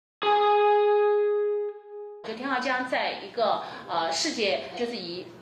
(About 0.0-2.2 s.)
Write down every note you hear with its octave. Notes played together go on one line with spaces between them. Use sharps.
G#4 G#5